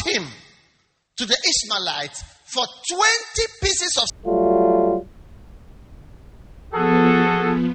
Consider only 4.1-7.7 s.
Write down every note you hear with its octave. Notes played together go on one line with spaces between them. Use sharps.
F#3 G3 A3 F4
F3 B3 F#4 G#4 A4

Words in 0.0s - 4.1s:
him to the Ishmaelites for 20 pieces of